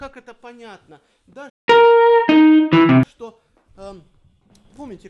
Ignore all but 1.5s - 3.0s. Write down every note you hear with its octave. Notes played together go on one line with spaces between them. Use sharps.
A#4
D#4
E3
C3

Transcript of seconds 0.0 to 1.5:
как это понятно, да,